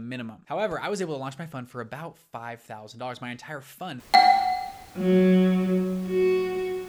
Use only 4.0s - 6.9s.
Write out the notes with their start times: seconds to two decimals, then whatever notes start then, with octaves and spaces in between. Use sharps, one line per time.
4.14 F#5 G5
4.98 F#3
6.07 F#4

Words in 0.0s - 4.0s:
minimum. However, I was able to launch my fund for about $5,000, my entire fund.